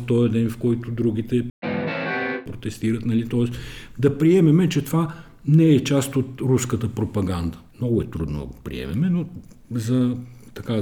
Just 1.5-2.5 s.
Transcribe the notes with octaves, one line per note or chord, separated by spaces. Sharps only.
D2 G#2 E3 F3 B3
E3 A3 C4 E4 A#4 C#5
B3 C4 F#4 G4